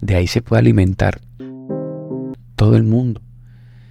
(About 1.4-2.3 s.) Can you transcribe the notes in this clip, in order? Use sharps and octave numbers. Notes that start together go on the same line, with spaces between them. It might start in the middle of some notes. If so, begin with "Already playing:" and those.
Already playing: C3
D#3 G3 C4
C3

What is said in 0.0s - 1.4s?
De ahí se puede alimentar